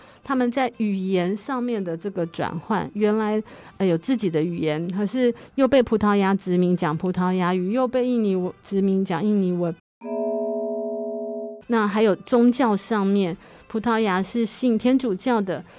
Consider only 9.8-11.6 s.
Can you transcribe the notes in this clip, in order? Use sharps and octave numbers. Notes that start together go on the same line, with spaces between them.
A#3 B3 G#4 D5 E5